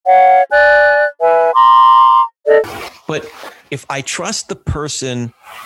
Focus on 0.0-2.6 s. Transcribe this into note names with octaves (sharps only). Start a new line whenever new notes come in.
C#5 F5 F#5
D5 G#5 F#6
B4 E5 G#5
A#5 C6 D6
A4 D5 D#5